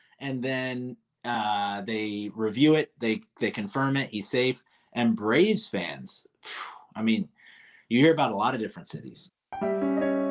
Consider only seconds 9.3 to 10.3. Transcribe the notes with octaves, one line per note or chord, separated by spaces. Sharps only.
G5
G3 E5
C#4
D#5
C#4 C#5